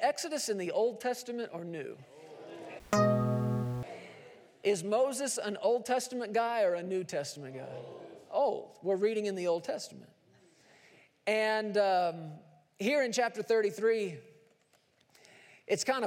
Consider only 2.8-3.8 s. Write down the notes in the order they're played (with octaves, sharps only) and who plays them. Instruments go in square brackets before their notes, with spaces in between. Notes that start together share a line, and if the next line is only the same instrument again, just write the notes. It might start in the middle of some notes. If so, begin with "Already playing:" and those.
[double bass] B2 [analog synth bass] G#3 [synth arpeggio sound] D#5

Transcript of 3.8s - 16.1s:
Is Moses an Old Testament guy or a New Testament guy? Old. We're reading in the Old Testament. And um, here in chapter 33, it's kind